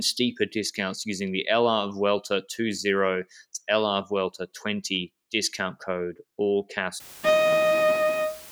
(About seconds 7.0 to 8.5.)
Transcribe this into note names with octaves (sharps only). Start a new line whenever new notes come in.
D#5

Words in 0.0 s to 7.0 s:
steeper discounts using the LR Vuelta 20, it's LR Vuelta 20 discount code, all caps,